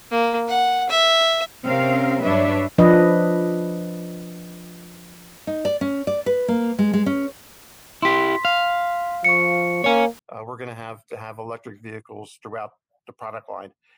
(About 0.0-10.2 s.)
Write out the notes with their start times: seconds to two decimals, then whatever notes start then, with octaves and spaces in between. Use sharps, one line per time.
0.11 A#3
0.48 F#5
0.89 E5
1.66 C3 C4 C#4 A#4 C5 F5
2.22 G2 F#3 D4 B4 C#5 E5
2.78 F3 D4 B4 D#5
5.47 D#4
5.65 D5
5.81 C#4
6.07 D5
6.26 B4
6.48 A#3
6.79 G#3
6.93 G#3
7.06 C#4
8.02 E4 G4 C6 B6
8.45 F5
9.24 F3 C#6 C#7
9.84 A#3 C#5 G#5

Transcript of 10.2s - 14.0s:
Uh, we're going to have to have electric vehicles throughout the product line